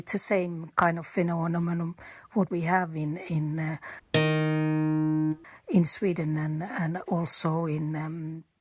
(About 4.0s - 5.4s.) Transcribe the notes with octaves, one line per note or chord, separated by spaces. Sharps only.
D#3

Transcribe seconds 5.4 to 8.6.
in Sweden and and also in um,